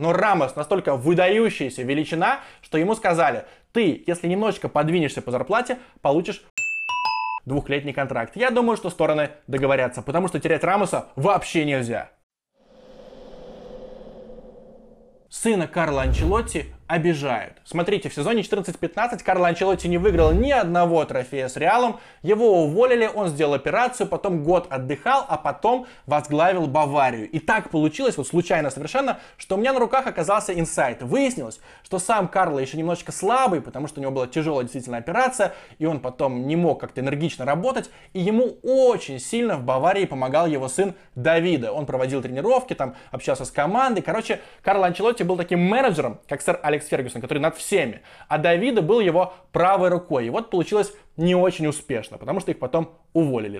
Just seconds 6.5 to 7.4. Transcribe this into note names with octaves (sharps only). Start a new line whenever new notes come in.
E7
B5
A5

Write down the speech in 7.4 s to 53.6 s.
двухлетний контракт. Я думаю, что стороны договорятся, потому что терять Рамоса вообще нельзя. Сына Карла Анчелотти обижают. Смотрите, в сезоне 14-15 Карло Анчелотти не выиграл ни одного трофея с Реалом, его уволили, он сделал операцию, потом год отдыхал, а потом возглавил Баварию. И так получилось, вот случайно совершенно, что у меня на руках оказался инсайт. Выяснилось, что сам Карло еще немножечко слабый, потому что у него была тяжелая действительно операция, и он потом не мог как-то энергично работать, и ему очень сильно в Баварии помогал его сын Давида. Он проводил тренировки, там общался с командой. Короче, Карло Анчелотти был таким менеджером, как сэр Алекс Фергюсон, который над всеми. А Давида был его правой рукой. И вот получилось не очень успешно, потому что их потом уволили.